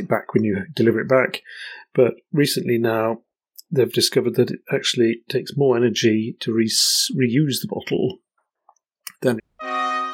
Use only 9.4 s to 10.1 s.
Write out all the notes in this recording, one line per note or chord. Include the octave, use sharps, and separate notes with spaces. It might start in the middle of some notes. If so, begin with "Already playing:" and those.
C4 F#4 D#5